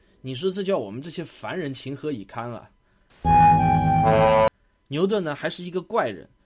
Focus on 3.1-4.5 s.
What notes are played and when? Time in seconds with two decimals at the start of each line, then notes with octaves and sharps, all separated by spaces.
3.25 G#1 E2 G#5
3.58 G5
4.04 A2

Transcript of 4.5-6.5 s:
牛顿呢，还是一个怪人。